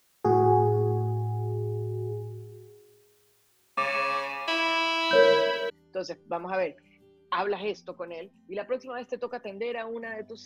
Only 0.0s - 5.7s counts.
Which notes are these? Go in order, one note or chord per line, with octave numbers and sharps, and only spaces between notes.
A2 F#4 G#4
C#3 D6
E4
A#4 C#5 G6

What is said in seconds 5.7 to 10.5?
Entonces, vamos a ver, hablas esto con él y la próxima vez te toca atender a una de tus